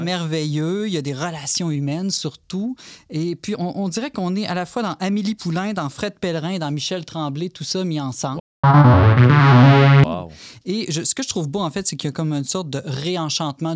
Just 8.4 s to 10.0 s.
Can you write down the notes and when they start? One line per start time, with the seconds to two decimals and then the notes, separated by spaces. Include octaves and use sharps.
8.63 C#3
8.74 D3
8.84 B2
8.93 F#2
9.03 A2
9.17 B2
9.29 D3
9.41 C#3
9.52 B2
9.63 C#3